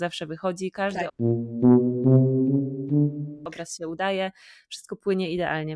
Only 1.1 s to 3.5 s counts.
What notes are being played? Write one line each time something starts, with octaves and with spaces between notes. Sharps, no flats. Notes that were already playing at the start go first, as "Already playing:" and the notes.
A#2
B2
C3
C#3
D3